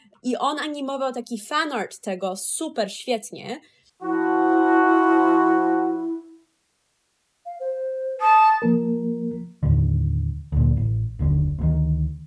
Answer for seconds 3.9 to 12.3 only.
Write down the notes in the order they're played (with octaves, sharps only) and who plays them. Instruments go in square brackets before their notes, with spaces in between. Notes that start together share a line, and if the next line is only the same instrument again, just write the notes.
[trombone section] F3 F#4 [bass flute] E4
[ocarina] F5
C5
[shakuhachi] A5 [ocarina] D#6
[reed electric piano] F3 A#3 A#4
[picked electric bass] D#2 A2 D3
D2 A#2
A1
F#1 D#2 D3
D2 A#2 D#3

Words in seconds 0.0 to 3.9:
I on animował taki fanart tego super świetnie